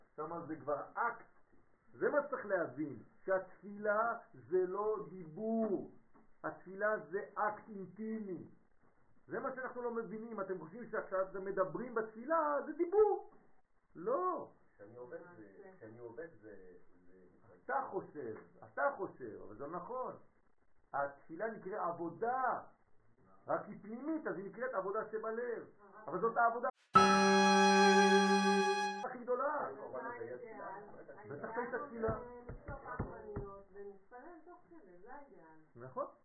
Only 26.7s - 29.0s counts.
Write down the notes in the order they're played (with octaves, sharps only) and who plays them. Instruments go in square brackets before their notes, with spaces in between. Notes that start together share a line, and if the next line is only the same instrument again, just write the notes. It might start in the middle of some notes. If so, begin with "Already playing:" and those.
[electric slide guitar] G3 [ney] G4 [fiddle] G#5 [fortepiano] E6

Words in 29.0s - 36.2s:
הכי גדולה. וצריך את התפילה. נכון?